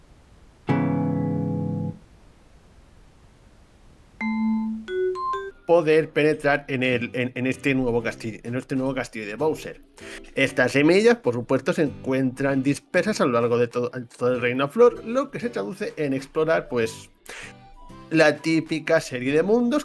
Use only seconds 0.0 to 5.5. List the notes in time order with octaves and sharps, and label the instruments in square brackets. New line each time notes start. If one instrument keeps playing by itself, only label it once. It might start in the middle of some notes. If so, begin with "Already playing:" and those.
[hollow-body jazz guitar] G#2 C#3 E3 B3
[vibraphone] A3
F#4
C6
G4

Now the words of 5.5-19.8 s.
poder penetrar en, el, en, este nuevo castillo, en este nuevo castillo de Bowser. Estas semillas, por supuesto, se encuentran dispersas a lo largo de todo, el Reino Flor, lo que se traduce en explorar, pues, la típica serie de mundos,